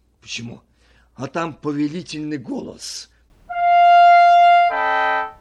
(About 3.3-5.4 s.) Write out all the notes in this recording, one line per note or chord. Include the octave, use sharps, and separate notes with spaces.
F5
C#4 A4 D#5 G5 B5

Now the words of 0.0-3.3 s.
Почему? А там повелительный голос